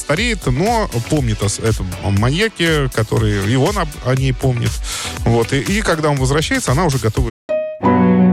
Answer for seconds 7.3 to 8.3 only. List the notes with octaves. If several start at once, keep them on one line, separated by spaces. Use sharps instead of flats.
D#5
G2 B2 F#3 B5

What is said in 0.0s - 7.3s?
стареет, но помнит о этом маньяке, который и он о, ней помнит. Вот. И, и когда он возвращается, она уже готова